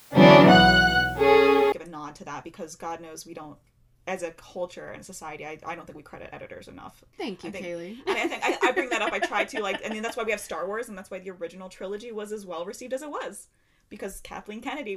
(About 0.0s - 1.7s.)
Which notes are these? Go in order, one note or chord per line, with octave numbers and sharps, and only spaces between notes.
D3 E3 F#3 B3 C#4 D4
B1 F#5 F#6
C#4 G#4 A4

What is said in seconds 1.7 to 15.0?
give a nod to that because God knows we don't. As a culture and society, I, I don't think we credit editors enough. Thank you, I think- Kali. And I think I, I bring that up. I try to like. I mean, that's why we have Star Wars, and that's why the original trilogy was as well received as it was, because Kathleen Kennedy